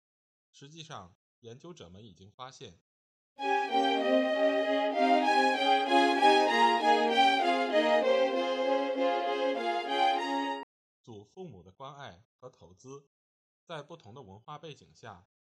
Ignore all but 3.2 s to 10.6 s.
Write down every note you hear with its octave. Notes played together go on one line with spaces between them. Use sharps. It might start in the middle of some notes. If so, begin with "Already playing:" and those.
C#4 G4 G#5
A#3 C#4 G4 G5
C4 G4 D#5
C#4 G4
C#4 G#4
C4 D#4 G4 F5
C4 G4 G#5
C#4 G#4 G5
C#4 F4 G#4 G#5
C4 D#4 G4 G#5
A#3 F4 G#4 A#5
A#3 D#4 G#4 G#5
C#4 G4 G5
C4 F4 G#4 F5
A#3 D#4 G#4 D#5
A#3 C#4 G4 C5
C4 F4 G#4 C5
C#4 G#4
C#4 F4 G#4 C5
C#4 G#4 C5
A#3 F4 G#4 F5
C#4 F4 G#4 G5
C#4 G#4 A#5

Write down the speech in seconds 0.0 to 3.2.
实际上，研究者们已经发现，